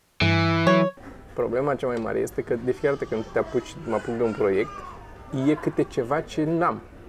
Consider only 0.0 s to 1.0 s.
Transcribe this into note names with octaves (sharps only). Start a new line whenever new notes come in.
G2 E3
F#3 C#5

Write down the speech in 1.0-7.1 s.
problema cea mai mare este că de fiecare dată când te apuci, mă apuc de un proiect, e câte ceva ce n-am,